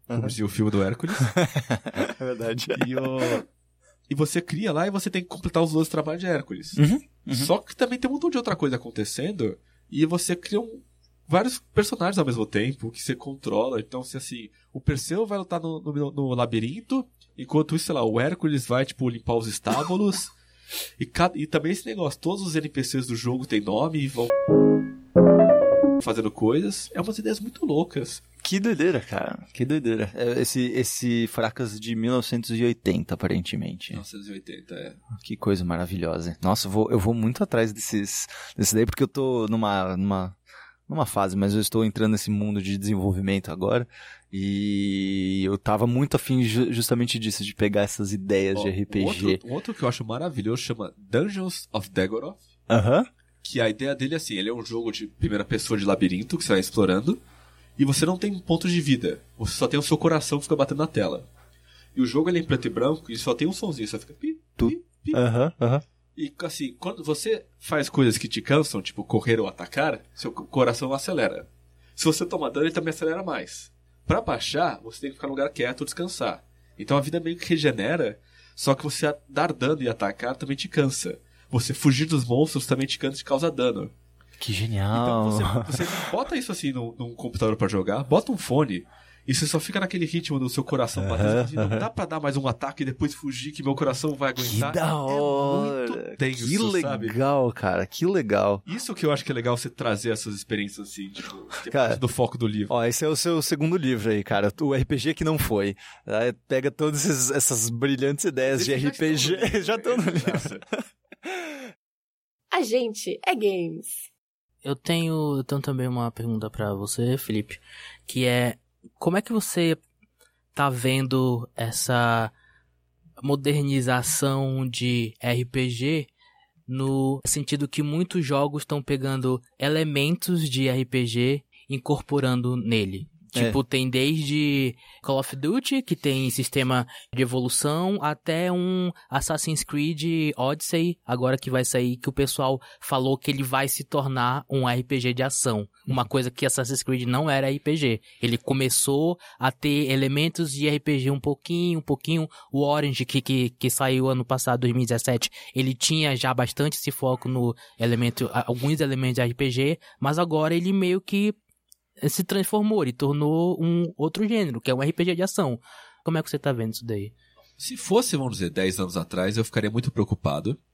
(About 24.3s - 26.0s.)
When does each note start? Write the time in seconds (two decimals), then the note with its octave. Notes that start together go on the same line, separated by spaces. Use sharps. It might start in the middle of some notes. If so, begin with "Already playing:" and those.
Already playing: C#5
24.48 D#3 G#3 C4
25.15 F3 G#3 C4 C5
25.26 D5
25.39 E5
25.49 D5
25.61 C#5
25.72 C#5
25.83 C#4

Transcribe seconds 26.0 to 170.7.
fazendo coisas. É umas ideias muito loucas. Que doideira, cara. Que doideira. É, Esse, esse fracas de 1980, aparentemente. 1980, é. Que coisa maravilhosa. Nossa, eu vou, eu vou muito atrás desses, desse daí, porque eu tô numa, numa, numa fase, mas eu estou entrando nesse mundo de desenvolvimento agora. E eu tava muito afim ju- justamente disso, de pegar essas ideias de RPG. outro, outro que eu acho maravilhoso chama Dungeons of Daggoroth. Aham. Que a ideia dele é assim, ele é um jogo de primeira pessoa de labirinto que você vai explorando. E você não tem pontos de vida. Você só tem o seu coração que fica batendo na tela. E o jogo ele é em preto e branco e só tem um sonzinho, só fica pi, pi, pi. Aham, aham. E assim, quando você faz coisas que te cansam, tipo correr ou atacar, seu co- coração acelera. Se você toma dano, ele também acelera mais. Pra baixar, você tem que ficar no lugar quieto descansar. Então a vida meio que regenera, só que você dar dano e atacar também te cansa. Você fugir dos monstros também te cansa e causa dano. Que Então genial. você, você bota isso assim num, num computador pra jogar, bota um fone e você só fica naquele ritmo do seu coração batendo. assim, Não dá pra dar mais um ataque e depois fugir que meu coração vai Que aguentar. da hora. É muito tenso, que sabe? legal, cara. Que legal. Isso que eu acho que é legal você trazer essas experiências assim, tipo, que é Cara, do foco do livro. Ó, esse é o seu segundo livro aí, cara. O RPG que não foi. Aí Pega todas essas brilhantes ideias de Esse já RPG. estão no livro, Já estão no livro. A gente é games. Eu tenho, eu tenho também uma pergunta pra você, Felipe, que é como é que você tá vendo essa modernização de RPG no sentido que muitos jogos estão pegando elementos de RPG incorporando nele. É. Tipo, tem desde Call of Duty, que tem sistema de evolução, até um Assassin's Creed Odyssey, agora que vai sair, que o pessoal falou que ele vai se tornar um RPG de ação. Uma coisa que Assassin's Creed não era RPG. Ele começou a ter elementos de RPG um pouquinho, um pouquinho. O Orange, que, que, que saiu ano passado, 2017, ele tinha já bastante esse foco no elemento, alguns elementos de RPG, mas agora ele meio que se transformou, ele tornou um outro gênero, que é um RPG de ação. Como é que você tá vendo isso daí? Se fosse, vamos dizer, 10 anos atrás, eu ficaria muito preocupado.